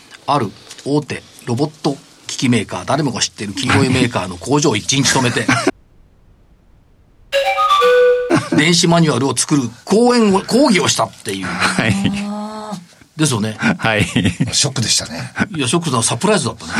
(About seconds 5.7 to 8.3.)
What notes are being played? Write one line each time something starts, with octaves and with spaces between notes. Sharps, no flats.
C#5
G5
D#6
D6
B4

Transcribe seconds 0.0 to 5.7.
ある大手ロボット機器メーカー、誰もが知っている企業メーカーの工場を一日止めて、